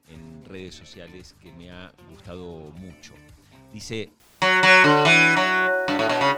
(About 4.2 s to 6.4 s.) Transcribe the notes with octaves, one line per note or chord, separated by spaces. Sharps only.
F#3
F#3
D3
E3
F#3
G2
A2
B2
C#3